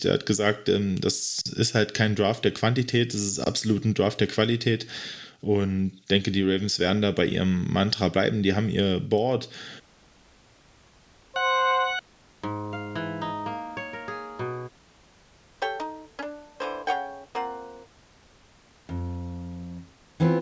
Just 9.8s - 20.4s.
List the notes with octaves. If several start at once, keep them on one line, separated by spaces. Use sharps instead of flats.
C5 F#5
G#2
F5
E3
D#4
A#3
C#5
A#4
G#4
B2
G4 A4 C#5 G5
D#4
C#4 D4
D3 E3 C5
C#3 C#5 F#5 G5
A#3 C4 F4 F#5
F2
E3 B3 C4 F4 B4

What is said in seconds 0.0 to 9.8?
Er hat gesagt, ähm, das ist halt kein Draft der Quantität, das ist absolut ein Draft der Qualität. Und denke, die Ravens werden da bei ihrem Mantra bleiben. Die haben ihr Board.